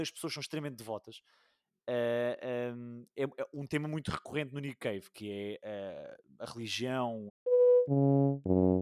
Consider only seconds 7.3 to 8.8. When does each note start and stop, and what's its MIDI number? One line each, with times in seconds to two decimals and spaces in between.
7.47 7.80 71
7.88 8.32 49
8.45 8.77 42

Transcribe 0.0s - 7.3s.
as pessoas são extremamente devotas. Uh, um, é, é, um tema muito recorrente no Nick Cave, que é uh, a religião,